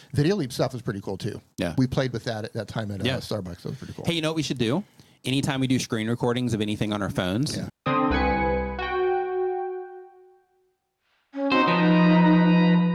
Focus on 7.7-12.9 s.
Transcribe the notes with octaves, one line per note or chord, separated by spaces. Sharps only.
D3 C4 D#6
C2 B4 G#5 C#7
F#4 G5
C#4
C4 D#4 F#4 C5
F3 B4 A#5